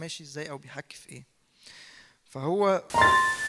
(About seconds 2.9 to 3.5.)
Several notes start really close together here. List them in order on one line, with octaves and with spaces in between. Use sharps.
A#5 C6 A6